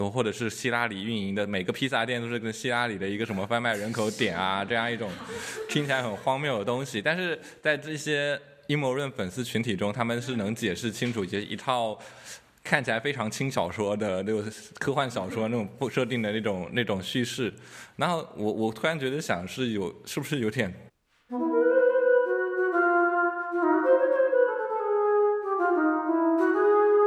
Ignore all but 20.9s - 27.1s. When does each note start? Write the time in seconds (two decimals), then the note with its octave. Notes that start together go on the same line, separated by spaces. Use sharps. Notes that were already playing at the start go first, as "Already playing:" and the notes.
21.29 B3
21.39 E4
21.51 A#4
21.61 B4
21.70 C5
21.79 B4
21.89 C5
21.99 B4
22.24 F#4
22.56 F#4
22.71 F4
23.52 F4
23.62 D#4
23.72 F#4
23.83 C5
23.99 C#5
24.10 C#5
24.15 C5
24.31 B4
24.46 A4
24.57 A4
24.69 A4
24.79 G#4
25.42 G4
25.58 F4
25.75 D#4
26.05 E4
26.38 F#4
26.53 G#4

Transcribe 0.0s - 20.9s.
或者是希拉里运营的每个披萨店都是跟希拉里的一个什么贩卖人口点啊？这样一种听起来很荒谬的东西，但是在这些阴谋论粉丝群体中，他们是能解释清楚一一套看起来非常轻小说的那种科幻小说那种不设定的那种那种叙事，然后我我突然觉得想是有是不是有点，